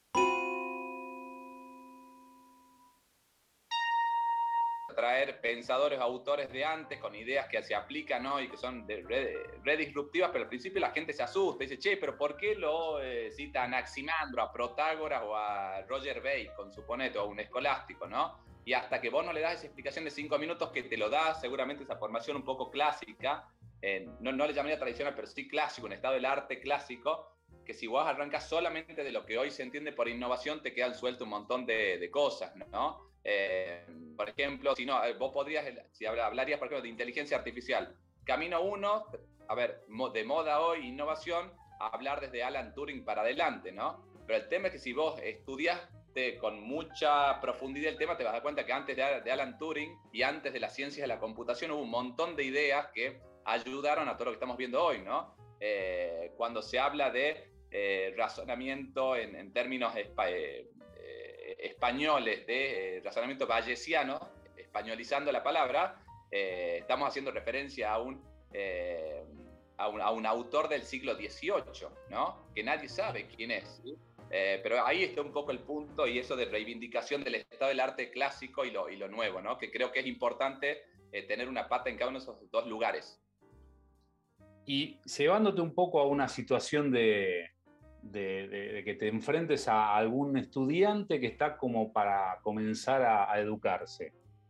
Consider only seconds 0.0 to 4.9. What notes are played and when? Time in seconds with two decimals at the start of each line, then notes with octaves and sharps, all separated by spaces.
0.15 C4 F4 F#4 B5 D#7
3.71 A#5